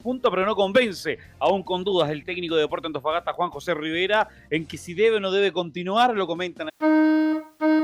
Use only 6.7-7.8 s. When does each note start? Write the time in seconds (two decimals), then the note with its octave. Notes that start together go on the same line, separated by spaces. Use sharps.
6.81 D#4
7.61 D#4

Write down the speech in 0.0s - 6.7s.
punto, pero no convence. Aún con dudas el técnico de Deportes Antofagasta, Juan José Rivera, en que si debe o no debe continuar, lo comentan